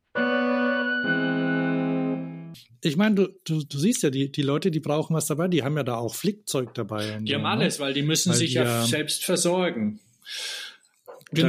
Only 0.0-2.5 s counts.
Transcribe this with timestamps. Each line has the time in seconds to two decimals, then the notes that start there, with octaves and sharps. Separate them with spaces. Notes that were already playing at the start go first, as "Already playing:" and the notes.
0.15 B3 B4 C#5 D5 F#6
1.04 E3 G#3 C4